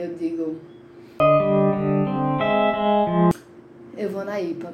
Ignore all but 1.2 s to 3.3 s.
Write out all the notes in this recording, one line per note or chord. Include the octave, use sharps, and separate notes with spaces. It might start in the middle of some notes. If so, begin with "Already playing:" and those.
Already playing: D3 D#5
G3
D3
C4
G#3 E5
G#3
F3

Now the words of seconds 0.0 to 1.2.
Eu digo,